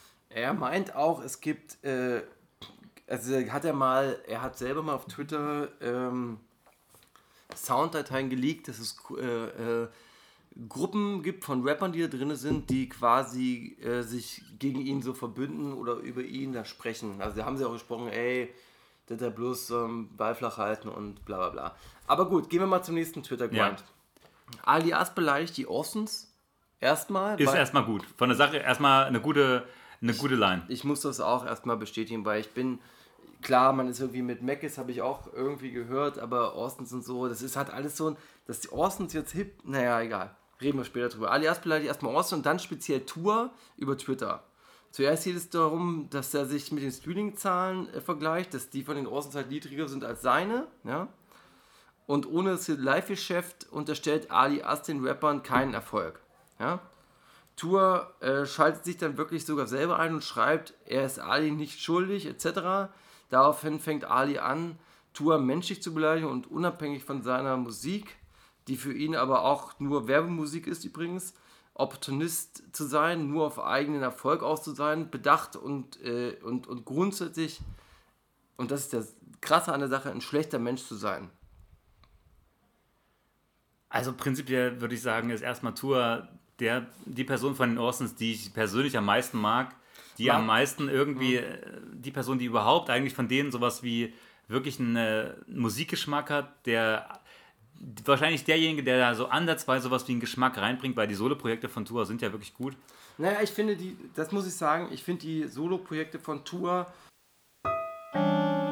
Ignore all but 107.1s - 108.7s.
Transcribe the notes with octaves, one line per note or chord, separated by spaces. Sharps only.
E5 D#6
E3 G3 C#4 D4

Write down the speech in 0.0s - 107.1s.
Er meint auch, es gibt, äh, also hat er mal, er hat selber mal auf Twitter ähm, Sounddateien geleakt, dass es äh, äh, Gruppen gibt von Rappern, die da drin sind, die quasi äh, sich gegen ihn so verbünden oder über ihn da sprechen. Also da haben sie auch gesprochen, ey, der der bloß ähm, Ball flach halten und bla bla bla. Aber gut, gehen wir mal zum nächsten Twitter-Grind. Alias beleidigt die Orsons erstmal. Ist erstmal gut. Von der Sache erstmal eine gute, eine gute Line. ich muss das auch erstmal bestätigen, weil ich bin, klar, man ist irgendwie mit Mac habe ich auch irgendwie gehört, aber Orsons und so, das ist halt alles so, dass die Orsons jetzt hip, naja, egal. Reden wir später drüber. Alias beleidigt erstmal Orson und dann speziell Tour über Twitter. Zuerst geht es darum, dass er sich mit den Streaming-Zahlen äh, vergleicht, dass die von den Orsons halt niedriger sind als seine, ja. Und ohne das Live-Geschäft unterstellt Ali Ast den Rappern keinen Erfolg, ja. Tour äh, schaltet sich dann wirklich sogar selber ein und schreibt, er ist Ali nicht schuldig, etc. Daraufhin fängt Ali an, Tour menschlich zu beleidigen und unabhängig von seiner Musik, die für ihn aber auch nur Werbemusik ist übrigens, Opportunist zu sein, nur auf eigenen Erfolg aus zu sein, bedacht und, äh, und, und grundsätzlich, und das ist das Krasse an der Sache, ein schlechter Mensch zu sein. Also prinzipiell würde ich sagen, ist erstmal Tour der, die Person von den Orsons, die ich persönlich am meisten mag, die Ja. am meisten irgendwie, äh, die Person, die überhaupt eigentlich von denen sowas wie wirklich einen äh, Musikgeschmack hat, der wahrscheinlich derjenige, der da so ansatzweise sowas wie einen Geschmack reinbringt, weil die Solo-Projekte von Tour sind ja wirklich gut. Naja, ich finde die, das muss ich sagen, ich finde die Solo-Projekte von Tour,